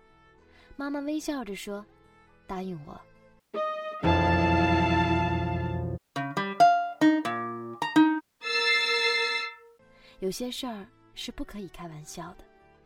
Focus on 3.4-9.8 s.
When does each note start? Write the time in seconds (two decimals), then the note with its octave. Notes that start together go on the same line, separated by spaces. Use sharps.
3.55 D#5
4.03 E1 B1 F2 E4 F5 A5
6.16 C#3
6.37 G3
6.60 F5
7.01 D#4
7.25 A#2
7.82 A#5
7.96 D#4
8.45 A#4 E6 A6 C7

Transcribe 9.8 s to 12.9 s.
有些事儿是不可以开玩笑的，